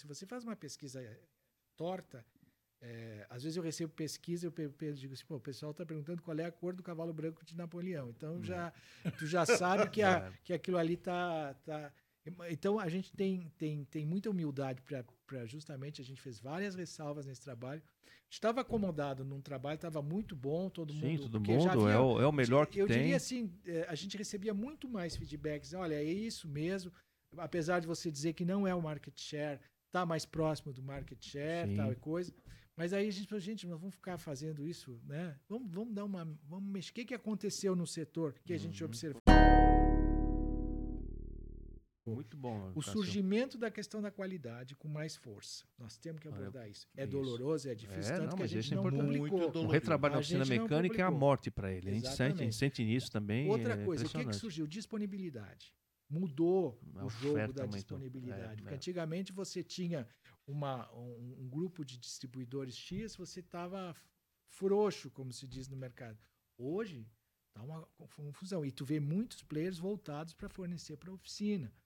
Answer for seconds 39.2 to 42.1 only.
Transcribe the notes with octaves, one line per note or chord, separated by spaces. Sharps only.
D1 B3 D#4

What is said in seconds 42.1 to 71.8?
foi muito bom. O surgimento da questão da qualidade com mais força. Nós temos que Olha, abordar isso. É isso. doloroso, é difícil, É, tanto não, que a mas gente isso é não publicou. Muito O retrabalho na oficina mecânica é a morte para ele. A gente sente, a gente sente nisso também. Outra é coisa, o que, que surgiu? Disponibilidade. Mudou A o jogo da disponibilidade. É, porque é. antigamente você tinha uma, um, um grupo de distribuidores X, você estava frouxo, como se diz no mercado. Hoje está uma confusão. E tu vê muitos players voltados para fornecer para a oficina.